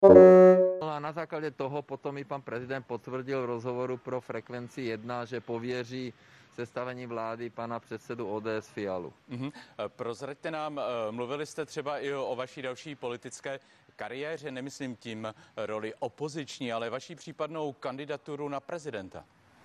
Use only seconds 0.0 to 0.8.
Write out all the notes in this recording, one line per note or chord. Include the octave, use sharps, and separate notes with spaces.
G3
F#2
F#3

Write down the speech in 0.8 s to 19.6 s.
A na základě toho potom i pan prezident potvrdil v rozhovoru pro frekvenci 1, že pověří sestavení vlády pana předsedu ODS Fialu. Mm-hmm. Prozraďte nám, eh, mluvili jste třeba i o vaší další politické kariéře, nemyslím tím roli opoziční, ale vaší případnou kandidaturu na prezidenta.